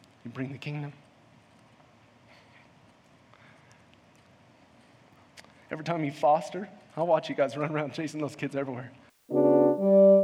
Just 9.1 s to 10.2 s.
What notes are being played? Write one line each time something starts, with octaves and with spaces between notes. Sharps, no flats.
C#3 B3 D4 F#4
G3 D5